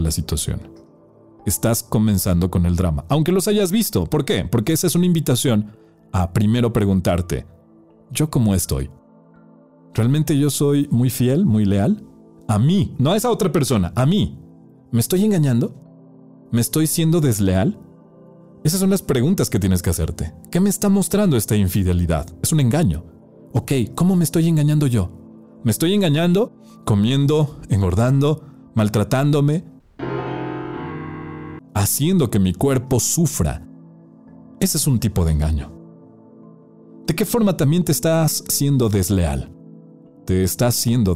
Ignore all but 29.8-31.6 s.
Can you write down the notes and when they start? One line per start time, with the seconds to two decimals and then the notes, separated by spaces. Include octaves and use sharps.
29.99 C#2 C3 F3 A#4
30.09 G#4
30.18 F#4
30.27 D#4
30.73 F#1 F2 D#3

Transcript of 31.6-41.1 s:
haciendo que mi cuerpo sufra? Ese es un tipo de engaño. ¿De qué forma también te estás siendo desleal? ¿Te estás siendo